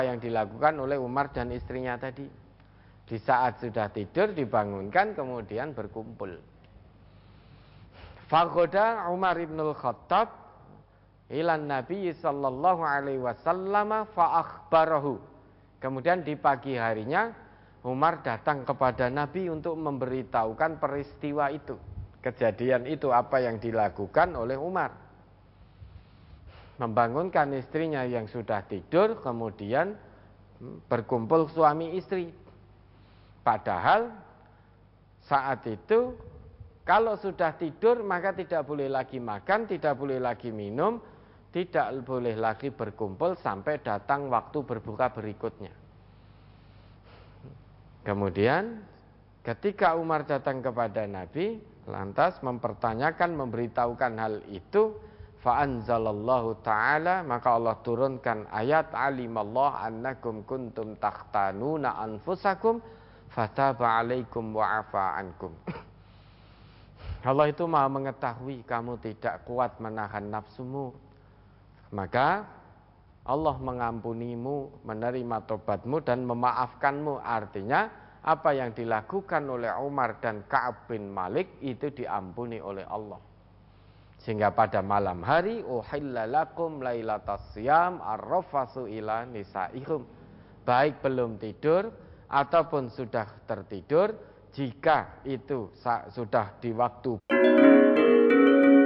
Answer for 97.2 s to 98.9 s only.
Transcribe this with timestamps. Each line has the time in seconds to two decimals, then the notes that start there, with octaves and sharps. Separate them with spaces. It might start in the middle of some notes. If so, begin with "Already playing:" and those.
97.30 B3 D#4 F#4 C#5
97.44 D#5
97.58 C#4 C#5
97.63 B3 D#4 G#4
97.96 B3 D#4 G#4 A#4
98.30 C#4 G#4 B4
98.47 C#4 C#5
98.63 C#4 G#4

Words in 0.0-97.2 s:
yang dilakukan oleh Umar dan istrinya tadi. Di saat sudah tidur dibangunkan kemudian berkumpul. Fagoda Umar ibnul Khattab ilan Nabi sallallahu alaihi wasallam fa akhbarahu. Kemudian di pagi harinya Umar datang kepada Nabi untuk memberitahukan peristiwa itu. Kejadian itu apa yang dilakukan oleh Umar. Membangunkan istrinya yang sudah tidur kemudian berkumpul suami istri. Padahal saat itu kalau sudah tidur maka tidak boleh lagi makan, tidak boleh lagi minum, tidak boleh lagi berkumpul sampai datang waktu berbuka berikutnya. Kemudian ketika Umar datang kepada Nabi, lantas mempertanyakan, memberitahukan hal itu, fa'anzalallahu ta'ala, maka Allah turunkan ayat alimallah annakum kuntum takhtanuna anfusakum fataba alaikum wa'afa ankum. Allah itu maha mengetahui kamu tidak kuat menahan nafsumu, maka Allah mengampunimu, menerima tobatmu dan memaafkanmu. Artinya apa yang dilakukan oleh Umar dan Ka'ab bin Malik itu diampuni oleh Allah. Sehingga pada malam hari uhilla lakum lailatas siyam arrafasu ila nisaikum. Baik belum tidur ataupun sudah tertidur, jika itu sudah di waktu